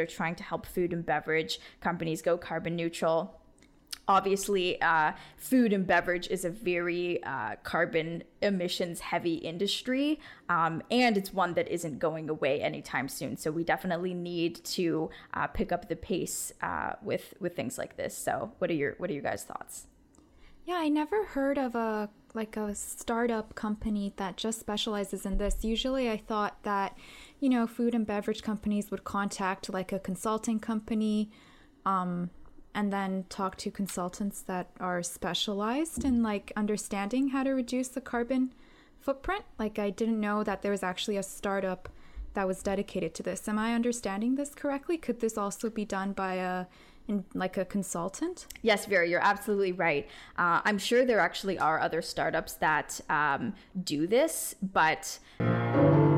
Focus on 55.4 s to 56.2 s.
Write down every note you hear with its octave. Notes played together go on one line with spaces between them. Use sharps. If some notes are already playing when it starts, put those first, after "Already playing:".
Already playing: A#1 A#2 F3 A#4
G1 G2 E3 C#5
A4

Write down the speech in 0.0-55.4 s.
are trying to help food and beverage companies go carbon neutral? Obviously uh, food and beverage is a very uh, carbon emissions heavy industry um, and it's one that isn't going away anytime soon. So we definitely need to uh, pick up the pace uh, with with things like this. So what are your what are your guys thoughts? Yeah i never heard of a like a startup company that just specializes in this. Usually i thought that you know food and beverage companies would contact like a consulting company um, and then talk to consultants that are specialized in like understanding how to reduce the carbon footprint. Like I didn't know that there was actually a startup that was dedicated to this. Am I understanding this correctly? Could this also be done by a in, like a consultant? Yes, Vera, you're absolutely right. Uh, I'm sure there actually are other startups that um, do this, but